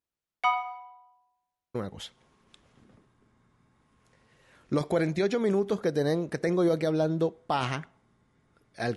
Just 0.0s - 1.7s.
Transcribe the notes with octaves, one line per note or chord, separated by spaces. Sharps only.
F#5 B5 D#6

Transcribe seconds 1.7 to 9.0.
una cosa. Los 48 minutos que, tenen, que tengo yo aquí hablando paja, al